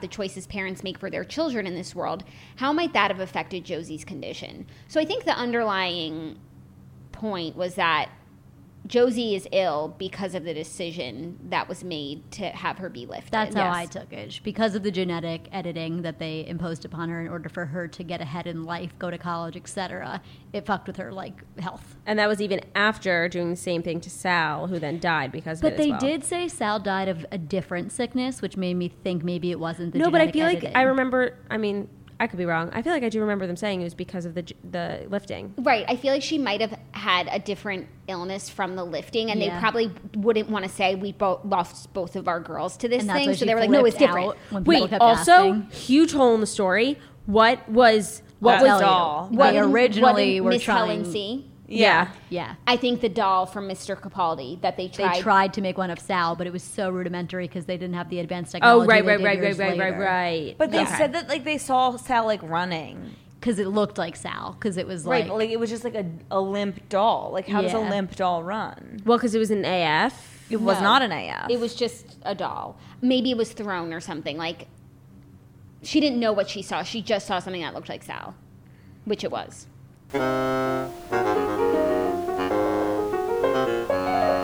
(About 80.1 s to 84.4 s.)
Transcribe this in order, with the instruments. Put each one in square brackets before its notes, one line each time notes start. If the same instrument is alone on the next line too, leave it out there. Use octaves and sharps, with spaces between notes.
[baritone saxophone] C#3
[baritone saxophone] C3 [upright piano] D#4
[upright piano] F4
[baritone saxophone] A#2 [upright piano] F#4
[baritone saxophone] G#2
[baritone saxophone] F#2 [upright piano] G#4
[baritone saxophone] G#2
[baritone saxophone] F#2 [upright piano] A#4
[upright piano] D#4
F#4
F4
F#4
[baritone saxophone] F#2
[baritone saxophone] G#2 [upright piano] C5
[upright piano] C#5
C5
G#4
F#4
A#4
[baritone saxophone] C#3 [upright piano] C5
[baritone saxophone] C3
A#2
[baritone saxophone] F#2 [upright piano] C#5
[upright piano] F#5
F5
D#5
C#5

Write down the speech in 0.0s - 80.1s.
the choices parents make for their children in this world. How might that have affected Josie's condition? So I think the underlying point was that Josie is ill because of the decision that was made to have her be lifted. That's how Yes. I took it. Because of the genetic editing that they imposed upon her in order for her to get ahead in life, go to college, etc. It fucked with her like health. And that was even after doing the same thing to Sal, who then died because of But it. they as well. did say Sal died of a different sickness, which made me think maybe it wasn't the genetic. No, but I genetic feel like. I remember. I mean, I could be wrong. I feel like I do remember them saying it was because of the the lifting. Right. I feel like she might have had a different illness from the lifting, and Yeah. they probably wouldn't want to say we both lost both of our girls to this thing. So they were like, no, it's flipped different. out Wait, also asking. huge hole in the story. What was what was Tell you. They What originally what were did Miss trying. Helen see? Yeah. Yeah. I think the doll from Mr. Capaldi that they tried. They tried. tried to make one of Sal, but it was so rudimentary because they didn't have the advanced oh, technology. Oh right, right, right, right, right, right, right, right. But they Okay. said that like they saw Sal like running. Because it looked like Sal. Because it was like, but like it was just like a, a limp doll. Like how does a limp doll run? well, because it was an AF. It was not an AF. It was just a doll. Maybe it was thrown or something. Like she didn't know what she saw. She just saw something that looked like Sal, which it was.